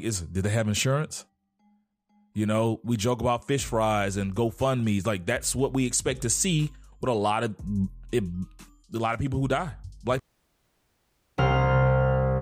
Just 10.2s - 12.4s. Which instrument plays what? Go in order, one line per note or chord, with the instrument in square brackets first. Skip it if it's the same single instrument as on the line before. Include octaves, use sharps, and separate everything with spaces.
[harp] C2 C5 F6